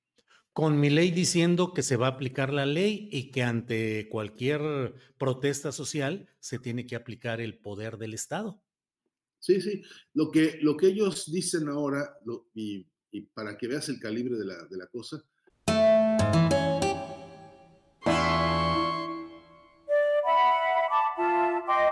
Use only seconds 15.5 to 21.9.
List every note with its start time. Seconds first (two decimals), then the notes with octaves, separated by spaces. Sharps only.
15.68 A3
16.19 G#2
16.33 E3
16.51 C#4
16.82 G4
18.06 E2 D4 E4 F4 C6 C#6
19.89 D5
20.25 E5 F#5 B5
20.89 A5 B5 D6
21.17 F4 E5 A5
21.67 D#5 G5 C6 D6